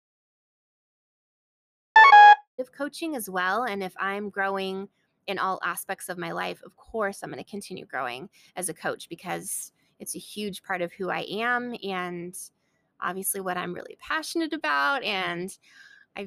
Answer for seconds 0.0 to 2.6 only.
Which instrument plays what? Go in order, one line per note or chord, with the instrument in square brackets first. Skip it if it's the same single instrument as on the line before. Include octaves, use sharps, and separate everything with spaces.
[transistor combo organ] A5
C#6
G#5